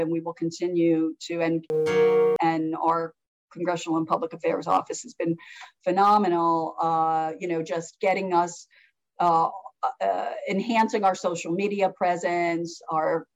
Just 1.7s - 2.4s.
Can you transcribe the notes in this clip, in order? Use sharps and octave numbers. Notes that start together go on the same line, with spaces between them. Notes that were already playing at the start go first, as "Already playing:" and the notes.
Already playing: D#3
F#3 A#3 D#4 C#5 F5